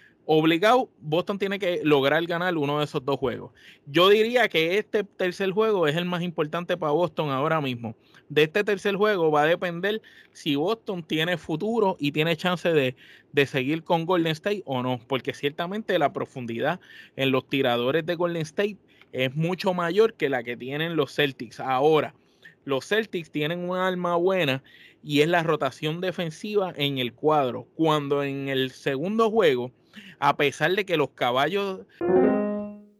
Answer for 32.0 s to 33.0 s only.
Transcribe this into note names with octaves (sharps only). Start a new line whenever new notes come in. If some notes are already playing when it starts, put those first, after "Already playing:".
F4
F#3
C4
G#3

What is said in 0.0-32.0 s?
Obligado, Boston tiene que lograr ganar uno de esos dos juegos. Yo diría que este tercer juego es el más importante para Boston ahora mismo. De este tercer juego va a depender si Boston tiene futuro y tiene chance de, de seguir con Golden State o no, porque ciertamente la profundidad en los tiradores de Golden State es mucho mayor que la que tienen los Celtics. Ahora, los Celtics tienen un arma buena y es la rotación defensiva en el cuadro. Cuando en el segundo juego, a pesar de que los caballos